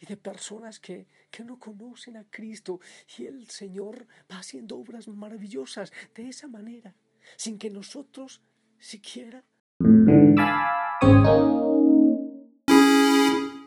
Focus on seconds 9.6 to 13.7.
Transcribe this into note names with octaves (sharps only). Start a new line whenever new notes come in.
F2 A2
G#2 D3 E3
F5 G#5 A5 B5 D6 E6
G#1 C#3 C4 C#5 D#6
A#3 C#4 D#4
C#4 E4 G#4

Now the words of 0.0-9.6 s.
de personas que, que, no conocen a Cristo. Y el Señor va haciendo obras maravillosas de esa manera, sin que nosotros siquiera